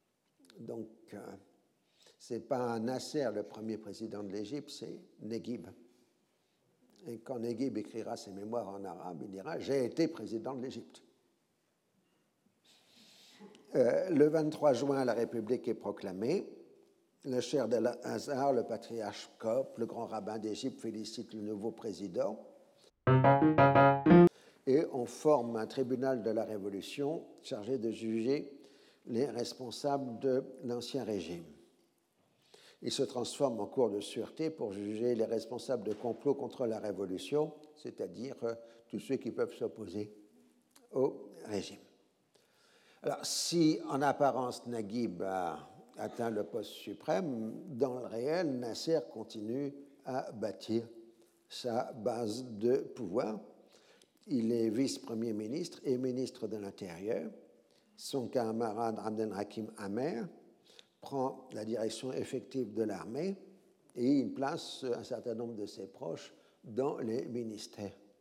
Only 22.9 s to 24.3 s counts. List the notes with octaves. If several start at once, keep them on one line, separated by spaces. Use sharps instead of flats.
C3
C#3
D#3
C#3
C#3
D#3
F3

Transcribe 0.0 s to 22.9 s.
Donc, euh, ce n'est pas Nasser le premier président de l'Égypte, c'est Neguib. Et quand Neguib écrira ses mémoires en arabe, il dira J'ai été président de l'Égypte. Euh, le 23 juin, la République est proclamée. Le cher de Hazar, le patriarche Cop, le grand rabbin d'Égypte, félicite le nouveau président